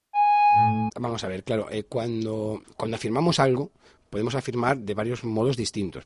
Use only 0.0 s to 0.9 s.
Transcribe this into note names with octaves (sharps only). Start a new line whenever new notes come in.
G#5
A2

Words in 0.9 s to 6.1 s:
Vamos a ver, claro, eh, cuando, cuando afirmamos algo, podemos afirmar de varios modos distintos.